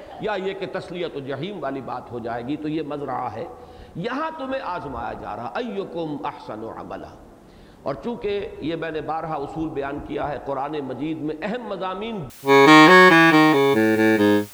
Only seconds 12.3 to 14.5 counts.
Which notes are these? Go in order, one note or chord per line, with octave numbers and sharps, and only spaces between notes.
C#3
D#3
F#3
E3
D#3
C#3
A2
A2
G#2